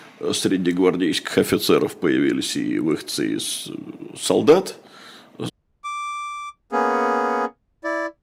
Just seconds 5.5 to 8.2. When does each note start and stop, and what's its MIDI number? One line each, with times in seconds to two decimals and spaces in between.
5.84 6.49 86
6.72 7.45 58
6.72 7.45 59
6.72 7.45 61
6.72 7.45 68
7.84 8.06 64
7.84 8.06 74